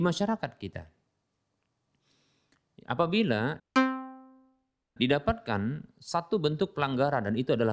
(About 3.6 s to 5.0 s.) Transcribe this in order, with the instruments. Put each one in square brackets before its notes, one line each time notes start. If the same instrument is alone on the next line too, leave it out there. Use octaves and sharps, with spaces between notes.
[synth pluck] C4